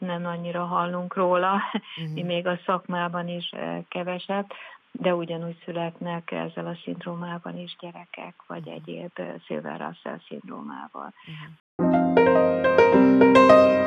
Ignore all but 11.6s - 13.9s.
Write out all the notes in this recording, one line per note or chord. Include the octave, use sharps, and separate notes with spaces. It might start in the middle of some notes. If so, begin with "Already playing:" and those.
F3 C4 D#4
F5
A#4
C5
D#5
C5
A#4
C3 G3 C4
A#4
C5
D#5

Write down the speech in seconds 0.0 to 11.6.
nem annyira hallunk róla, uh-huh. mi még a szakmában is keveset, de ugyanúgy születnek ezzel a szindrómában is gyerekek, vagy mhm. egyéb Silver Russell szindrómával. Uh-huh.